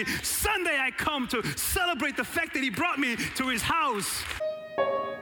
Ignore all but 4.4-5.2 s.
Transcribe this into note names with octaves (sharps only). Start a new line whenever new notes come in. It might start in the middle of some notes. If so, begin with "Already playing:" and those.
Already playing: D#5
C#5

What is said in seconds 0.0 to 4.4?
Sunday I come to celebrate the fact that He brought me to His house.